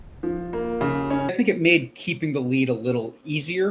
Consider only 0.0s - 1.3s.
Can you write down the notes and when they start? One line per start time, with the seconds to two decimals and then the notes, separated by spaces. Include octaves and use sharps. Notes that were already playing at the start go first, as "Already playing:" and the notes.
0.23 F3
0.53 A#3
0.81 C#3
1.10 C#4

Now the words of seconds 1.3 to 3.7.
think it made keeping the lead a little easier